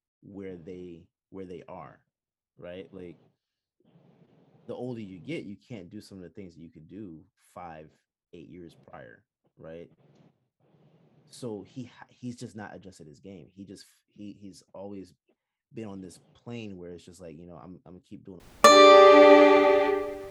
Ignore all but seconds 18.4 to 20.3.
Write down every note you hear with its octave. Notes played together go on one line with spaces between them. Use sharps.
D4 G4 G#4 D5